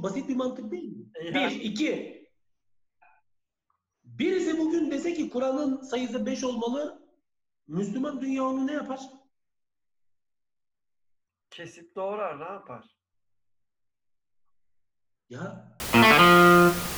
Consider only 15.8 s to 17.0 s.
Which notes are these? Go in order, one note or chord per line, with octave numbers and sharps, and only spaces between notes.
A#2
A3
D3
F3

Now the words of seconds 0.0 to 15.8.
basit bir mantık değil mi? Yani. Bir, iki. Birisi bugün dese ki Kur'an'ın sayısı 5 olmalı, Müslüman dünya onu ne yapar? Kesip doğrar ne yapar? Ya